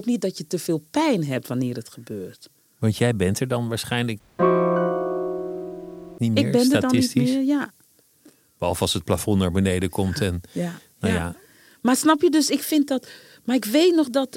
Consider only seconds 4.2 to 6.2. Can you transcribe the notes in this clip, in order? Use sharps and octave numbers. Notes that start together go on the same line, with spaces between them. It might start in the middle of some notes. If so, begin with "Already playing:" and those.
F3 D#4 E4 F#4 C#6 D6
F#6